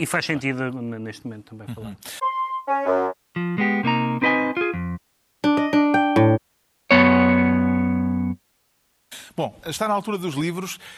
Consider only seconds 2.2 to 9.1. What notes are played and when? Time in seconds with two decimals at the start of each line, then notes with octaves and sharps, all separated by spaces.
2.22 C6
2.68 C#4
2.86 F#2
3.36 F3
3.58 G#3 B3 G4
3.83 C3 A#3 D#4 A#5
4.22 C4 D#4 B4 D5 D#5 G#5
4.57 F4 G#4
4.74 F2
5.44 D4
5.57 D#5
5.73 D4
5.94 G5
6.16 A2
6.91 F#2 B3 C#5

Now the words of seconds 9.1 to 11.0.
Bom, está na altura dos livros